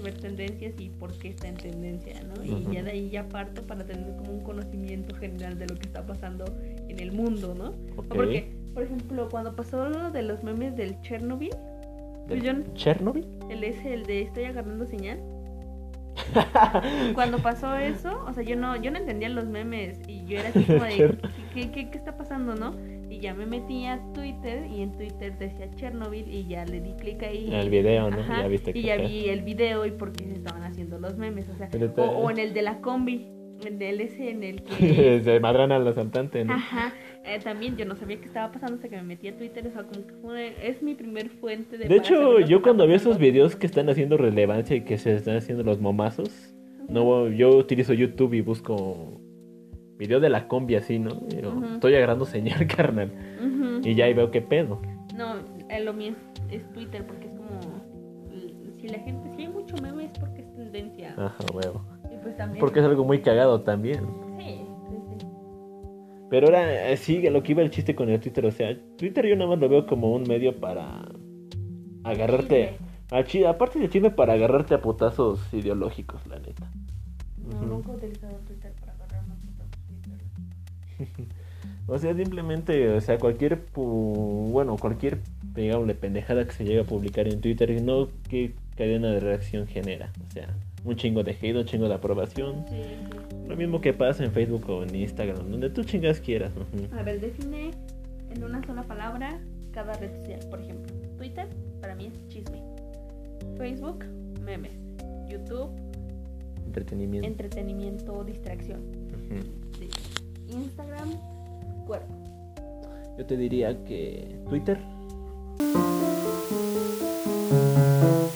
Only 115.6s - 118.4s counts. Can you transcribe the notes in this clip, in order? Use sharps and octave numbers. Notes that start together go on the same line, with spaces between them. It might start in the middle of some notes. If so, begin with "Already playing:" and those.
Already playing: D4
F3
E4
A4
G#3
A4
E4
G#3
C#3
C#3
E3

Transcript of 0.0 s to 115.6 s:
ver tendencias y por qué está en tendencia, ¿no? Y ya de ahí ya parto para tener como un conocimiento general de lo que está pasando en el mundo, ¿no? Porque, por ejemplo, cuando pasó lo de los memes del Chernobyl, pues ¿Del ¿Chernobyl? el es el de estoy agarrando señal. Cuando pasó eso, o sea, yo no, yo no entendía los memes y yo era así como de. ¿qué, qué, qué está pasando, no? Y ya me metí a Twitter y en Twitter decía Chernobyl y ya le di clic ahí. El video, ¿no? Ajá, Ya viste y que ya fue. vi el video y por qué se estaban haciendo los memes, o sea, te- o, o en el de la combi, en el ese en el que... Se madran al asaltante, ¿no? Ajá, eh, también yo no sabía qué estaba pasando hasta que me metí a Twitter, o sea, como que fue, es mi primer fuente de... De hecho, yo cuando veo esos videos que están haciendo relevancia y que se están haciendo los momazos, no, yo utilizo YouTube y busco video de la combi así, ¿no? Pero Ujú. Estoy agarrando señal, carnal. Y ya ahí veo qué pedo. No, eh, lo mío es, es Twitter porque es como... Si la gente, si hay mucho meme es porque es tendencia. Ajá, huevo. También... Porque es algo muy cagado también. Sí, sí, sí. Pero ahora eh, sí, lo que iba el chiste con el Twitter, o sea, Twitter yo nada más lo veo como un medio para agarrarte... A chi- aparte de chisme, para agarrarte a putazos ideológicos, la neta. No, Ujú. nunca he utilizado Twitter para agarrar una puta Twitter. O sea, simplemente, o sea, cualquier, bueno, cualquier, digámosle, pendejada que se llegue a publicar en Twitter, no qué cadena de reacción genera. O sea, un chingo de hate, un chingo de aprobación. Sí, sí. Lo mismo que pasa en Facebook o en Instagram, donde tú chingas quieras. A ver, define en una sola palabra cada red social. Por ejemplo, Twitter para mí es chisme. Facebook, memes. YouTube, Entretenimiento. entretenimiento, distracción. Sí. Instagram, cuerpo. Yo te diría que Twitter.